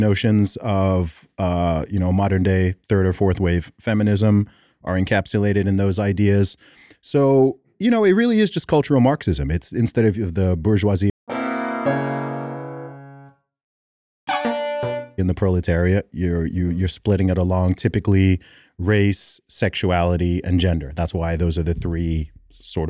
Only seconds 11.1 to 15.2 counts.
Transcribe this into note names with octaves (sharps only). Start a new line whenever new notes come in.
B2 A#3 C4 E4
C#3 C#5
D4 F#5 G#5 C#6
A#3
B2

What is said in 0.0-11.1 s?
notions of uh, you know modern day third or fourth wave feminism are encapsulated in those ideas. So you know, it really is just cultural Marxism. It's instead of the bourgeoisie